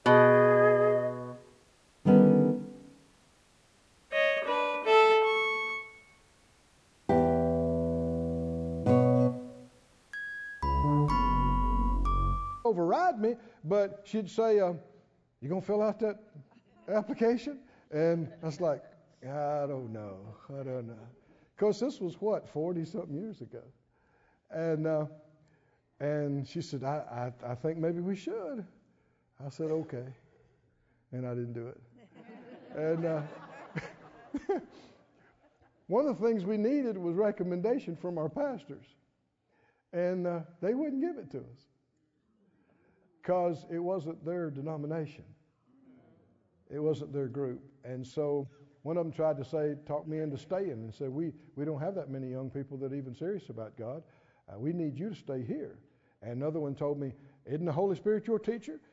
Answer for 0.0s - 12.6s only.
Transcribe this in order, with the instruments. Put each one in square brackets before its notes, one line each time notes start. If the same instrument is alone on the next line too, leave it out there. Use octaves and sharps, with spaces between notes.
[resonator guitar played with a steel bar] B2 [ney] G#4 [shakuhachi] D#5
[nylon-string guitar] D3 D#3 G3 B3 C#4
[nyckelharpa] C#5 D#5
D4 B4
A4 E5
C#6
[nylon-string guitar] E2 G4
B2 C#5
[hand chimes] G#6
[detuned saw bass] C#2 [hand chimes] B5
[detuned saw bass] D3
[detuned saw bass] F#1 [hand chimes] B3 B5 C#6
[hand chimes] D6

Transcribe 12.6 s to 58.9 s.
override me, but she'd say, uh, "You gonna fill out that application?" And I was like, "I don't know, I don't know," because this was what forty something years ago, and uh, and she said, I, I I think maybe we should." I said, "Okay," and I didn't do it. and uh, one of the things we needed was recommendation from our pastors. And uh, they wouldn't give it to us because it wasn't their denomination, it wasn't their group. And so one of them tried to say, talk me into staying, and said, we, we don't have that many young people that are even serious about God. Uh, we need you to stay here. And another one told me, Isn't the Holy Spirit your teacher?